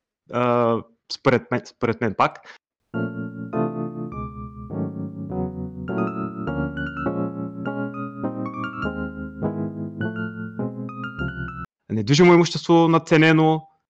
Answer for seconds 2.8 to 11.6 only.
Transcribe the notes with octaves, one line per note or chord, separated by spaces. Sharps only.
A#2 F3 A3 C#4 F6
C3 E3 A3 D4 F4 D#6
C#2 B2 G#3 D6
G#2 D#3 F#3 A3 C#4
E2 C#3 F#3 B3
A#2 F#3 A3 C#4 E4 F6
D#6
E6
D2 D3 F3 A#3 C#4 F6
F#6
F6
E6
A#2 F3 G#3 C#4
B2 G#3 C#4 F6
D#6
A#2 G3 C4 D#4
C#6
D6
F6
E6
D#2 D#3 G#3 C4 F6
G#2 D#3 G#3 B3 E4
A2 F3 A3 F#6
F6
B2 G#3 C4
D#6
F6
C#2 C3 F3 F6
F#6
E6